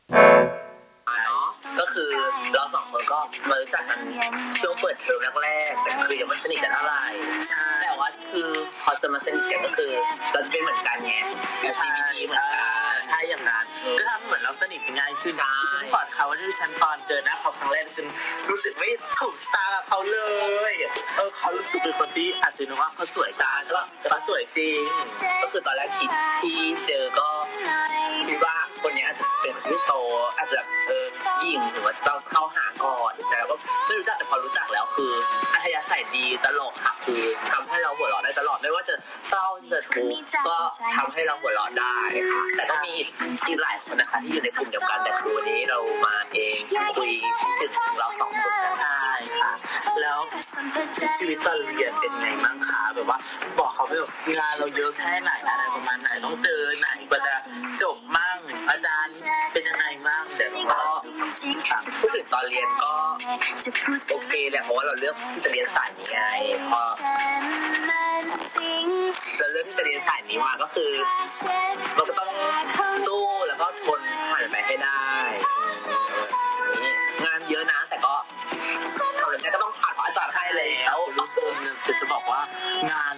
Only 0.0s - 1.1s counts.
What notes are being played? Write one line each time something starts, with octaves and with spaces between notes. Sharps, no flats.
E2 B2 F#3 A3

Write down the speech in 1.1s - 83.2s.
เนาะก็คือเราสองคนก็มารู้จักกันช่วงเปิดเทอมแรกๆแต่คือยังไม่สนิทกันเท่าไหร่ใช่แต่ว่าคือพอจะมาสนิทกันก็คือเราจะเป็นเหมือนกันไง ใช่ LGBT เหมือนกันใช่อย่างนั้น ก็ทำเหมือนเราสนิทกันง่ายขึ้นใช่ฉันบอกเขาว่าที่ฉันตอนเจอหน้าเขาครั้งแรกฉันรู้สึกไม่ถูกสตาร์กับเขาเลยเออเขารู้สึกเป็นคนที่อาจจะนึกว่าเขาสวยตาแต่ว่าเขาสวยจริงก็คือตอนแรกคิดที่เจอก็คิดว่า คนเนี้ยอาจจะเป็นคนที่โตอาจจะแบบเออยิ่งหรือว่าต้องเข้าหาก่อนแต่เราก็ไม่รู้จักแต่พอรู้จักแล้วคืออัธยาศัยดีตลกค่ะคือทำให้เราหัวเราะได้ตลอดไม่ว่าจะเศร้าจะทุกข์ก็ทำให้เราหัวเราะได้ค่ะแต่ก็มีอีกหลายคนนะคะที่อยู่ในกลุ่มเดียวกันแต่คือวันนี้เรามาเองคุยถึงเราสองคนกันใช่ค่ะแล้วชีวิตตอนเรียนเป็นไงบ้างคะ แบบว่าบอกเขาไปแบบงานเราเยอะแค่ไหนอะไรประมาณไหนต้องเจอไหนกว่าจะจบมั่งอาจารย์เป็นยังไงมั่งเดี๋ยวเราก็ต่างพูดถึงตอนเรียนก็โอเคแหละเพราะว่าเราเลือกที่จะเรียนสายนี้ไงพอเราเลือกที่จะเรียนสายนี้มาก็คือเราก็ต้องสู้แล้วก็ทนผ่านไปให้ได้งานเยอะนะแต่ก็ทำอะไรก็ต้องผ่านเพราะอาจารย์ให้แล้วคุณผู้ชมเนี่ยคือจะบอก